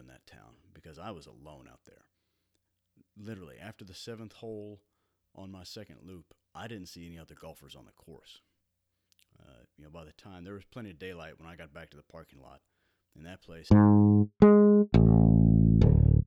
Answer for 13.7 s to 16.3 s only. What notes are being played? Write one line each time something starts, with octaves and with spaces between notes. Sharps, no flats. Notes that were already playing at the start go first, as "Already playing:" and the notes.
G#2
G#3
A1
D1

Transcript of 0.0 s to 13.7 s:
in that town because I was alone out there. Literally, after the seventh hole on my second loop, I didn't see any other golfers on the course. Uh, you know, by the time there was plenty of daylight when I got back to the parking lot, and that place